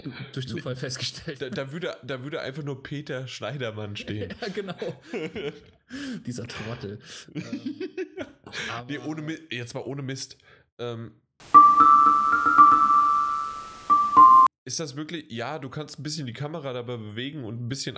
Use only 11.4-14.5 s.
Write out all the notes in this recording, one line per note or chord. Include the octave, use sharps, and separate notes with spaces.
D6
E6
E6
F6
E6
D6
E6
D6
C6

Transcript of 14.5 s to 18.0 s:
ist das wirklich, ja, du kannst ein bisschen die Kamera dabei bewegen und ein bisschen